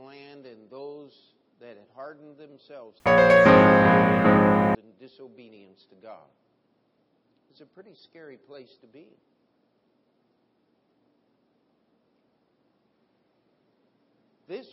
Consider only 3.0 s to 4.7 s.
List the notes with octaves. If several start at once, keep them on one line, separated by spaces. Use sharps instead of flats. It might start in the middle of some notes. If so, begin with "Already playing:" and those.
A#1 C#5
C5
C#5
G#2 F3 G#3 C4
A#1
G#2 F3 G#3 C4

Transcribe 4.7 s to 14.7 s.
in disobedience to God. It's a pretty scary place to be. This